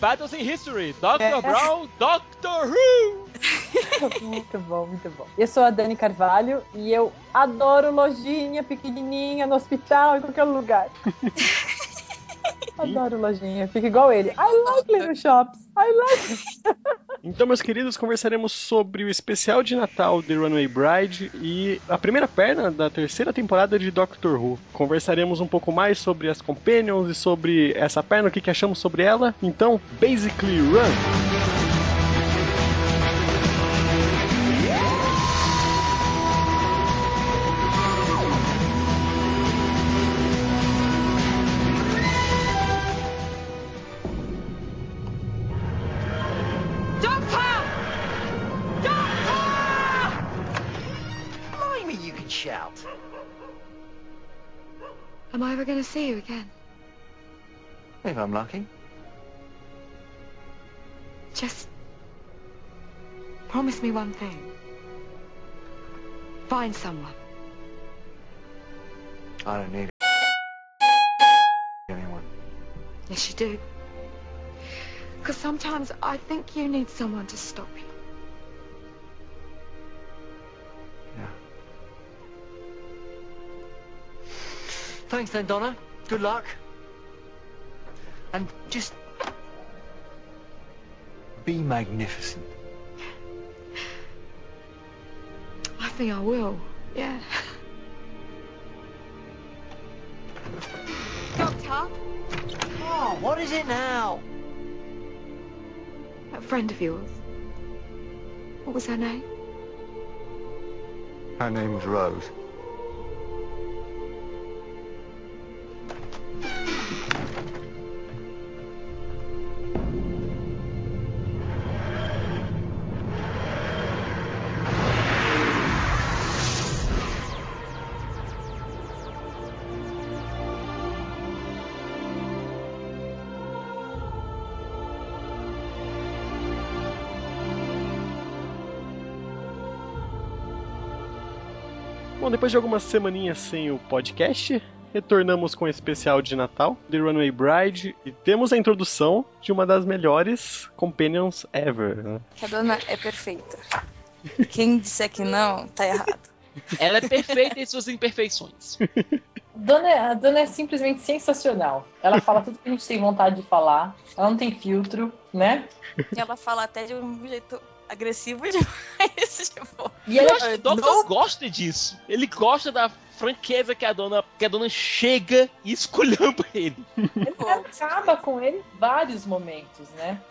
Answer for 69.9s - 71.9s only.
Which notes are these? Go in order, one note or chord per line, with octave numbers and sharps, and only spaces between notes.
F#5
G#5
G#5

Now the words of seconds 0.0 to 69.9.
Battles in History, Dr. Brown, Doctor Who! Muito bom, muito bom. Eu sou a Dani Carvalho e eu adoro lojinha pequenininha no hospital, em qualquer lugar. adoro lojinha, fica igual ele. I like little shops. I like. Então, meus queridos, conversaremos sobre o especial de Natal de Runaway Bride e a primeira perna da terceira temporada de Doctor Who. Conversaremos um pouco mais sobre as Companions e sobre essa perna, o que, que achamos sobre ela. Então, basically run! Blimey, you shout. Am I ever going to see you again? If I'm lucky. Just promise me one thing. Find someone. I don't need